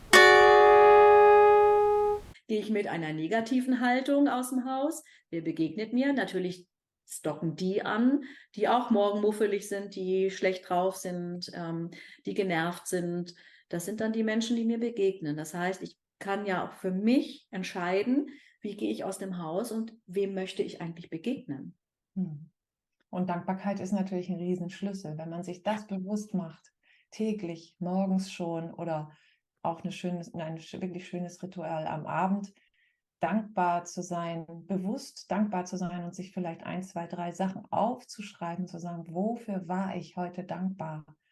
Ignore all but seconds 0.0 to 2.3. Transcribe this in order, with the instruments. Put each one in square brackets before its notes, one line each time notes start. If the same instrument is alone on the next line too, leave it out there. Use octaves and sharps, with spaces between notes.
[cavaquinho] F#4 D5 [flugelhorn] G#4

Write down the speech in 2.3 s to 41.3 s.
Gehe ich mit einer negativen Haltung aus dem Haus, wer begegnet mir? Natürlich stocken die an, die auch morgenmuffelig sind, die schlecht drauf sind, ähm, die genervt sind. Das sind dann die Menschen, die mir begegnen. Das heißt, ich kann ja auch für mich entscheiden, wie gehe ich aus dem Haus und wem möchte ich eigentlich begegnen. Hm. Und Dankbarkeit ist natürlich ein Riesenschlüssel, wenn man sich das bewusst macht, täglich, morgens schon oder auch eine schönes, ein wirklich schönes Ritual am Abend, dankbar zu sein, bewusst dankbar zu sein und sich vielleicht ein, zwei, drei Sachen aufzuschreiben, zu sagen, wofür war ich heute dankbar?